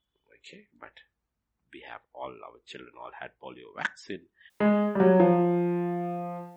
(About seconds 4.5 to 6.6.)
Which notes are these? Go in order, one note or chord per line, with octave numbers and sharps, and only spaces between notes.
G#3
G3
F#3
F3